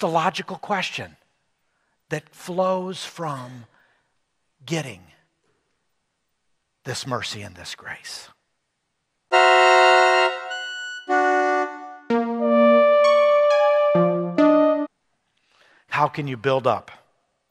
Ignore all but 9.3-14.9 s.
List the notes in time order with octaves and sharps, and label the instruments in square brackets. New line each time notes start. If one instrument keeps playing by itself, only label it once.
[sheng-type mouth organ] F#4 C5 E5 A#5 F6
F#6
D4 F#4
[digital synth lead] A#3
[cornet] D5
[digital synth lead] C#6
G#5
F3
[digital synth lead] D4 [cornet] D#5